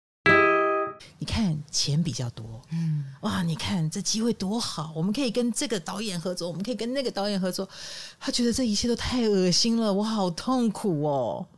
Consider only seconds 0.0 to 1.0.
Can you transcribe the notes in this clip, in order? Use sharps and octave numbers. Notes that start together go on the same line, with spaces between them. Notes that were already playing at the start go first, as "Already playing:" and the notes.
E4 G4 D#5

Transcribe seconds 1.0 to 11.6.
你看钱比较多，嗯，哇，你看这机会多好，我们可以跟这个导演合作，我们可以跟那个导演合作。他觉得这一切都太恶心了，我好痛苦哦。